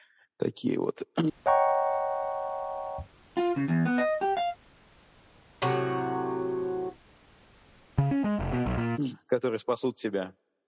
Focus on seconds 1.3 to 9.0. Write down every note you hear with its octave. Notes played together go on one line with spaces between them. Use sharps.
C#5 D#5 F#5 G5 A#5 C#6
F4
C#3
E2
B3
D#5
G4
F5
A2 C3 F#3 F#4
C#3
C#4
G#3
F1
B2
B1
A#2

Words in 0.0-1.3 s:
такие вот,